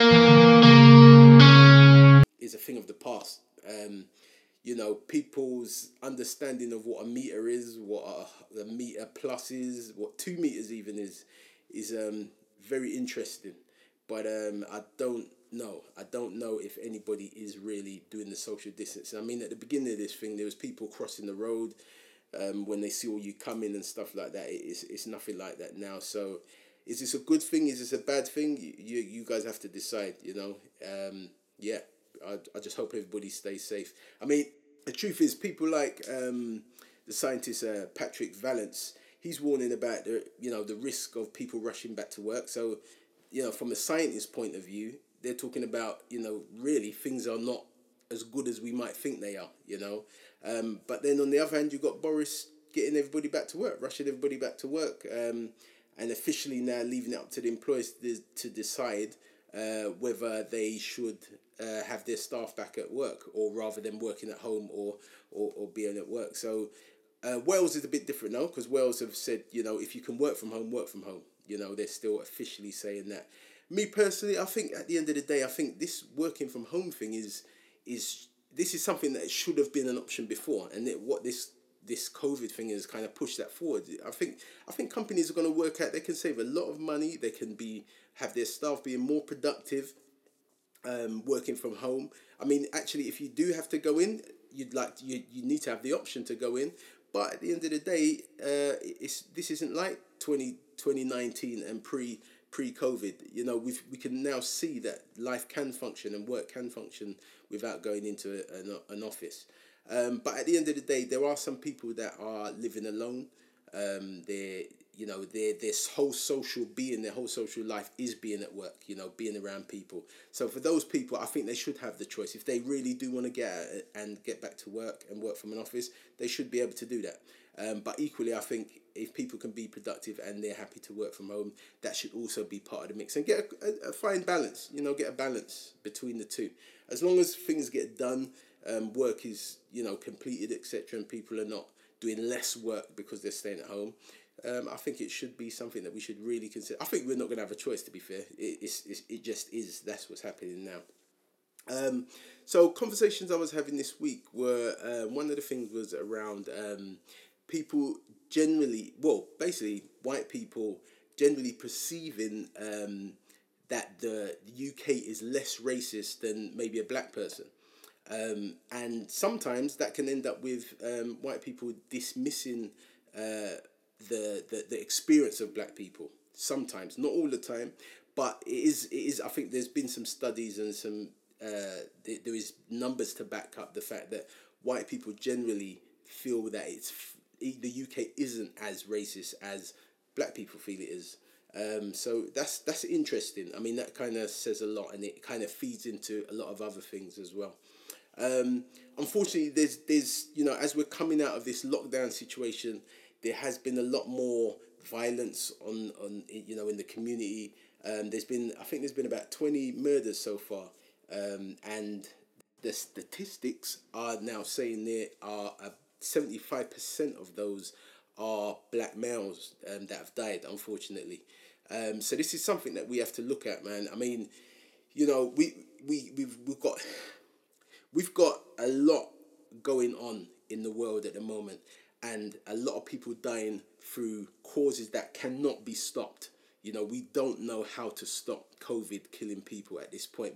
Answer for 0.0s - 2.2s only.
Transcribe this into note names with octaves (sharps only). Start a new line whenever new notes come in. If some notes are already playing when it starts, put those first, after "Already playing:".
Already playing: A#3
E3
D3
E3
C#3 A#3
C#4